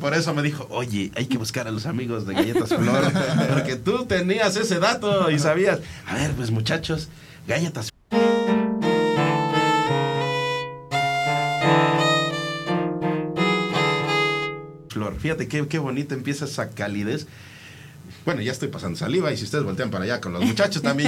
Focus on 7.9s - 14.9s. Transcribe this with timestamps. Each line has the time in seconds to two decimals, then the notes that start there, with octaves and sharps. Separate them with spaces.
8.11 G#3 A#3 A#4
8.47 G3 A3
8.81 D#3 F3 A#4
9.16 D3 E3 A4
9.52 D#3 A4
9.86 C#3 A#4
10.21 B4
10.92 C#3 F5
11.26 D3
11.62 D3 E3 D#5
11.97 D#5
12.31 D5
12.67 D#3 F3
13.02 D#3 F3
13.36 E3 F#3 G#4
13.72 D3 E3 G#4
14.06 G#4